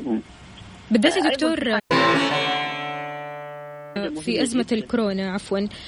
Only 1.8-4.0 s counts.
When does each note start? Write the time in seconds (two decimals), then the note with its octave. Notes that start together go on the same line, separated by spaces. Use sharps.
1.91 A2 C3 E3
2.14 A3 C#4
2.31 D3